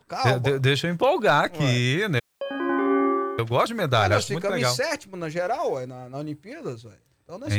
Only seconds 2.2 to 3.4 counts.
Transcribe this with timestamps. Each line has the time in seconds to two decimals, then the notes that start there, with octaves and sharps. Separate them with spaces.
2.41 C#5
2.51 C#4
2.60 F4
2.69 C#4
2.79 G4